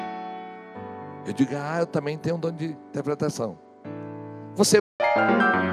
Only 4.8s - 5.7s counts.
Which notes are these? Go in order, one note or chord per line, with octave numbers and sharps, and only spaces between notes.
D5 D#5 F5 G#5 A#5 C7
A2 E4 C5 G5 F6
G3 G#3 A#3 F4 C#5
F#5 D6 E6 G6
F#2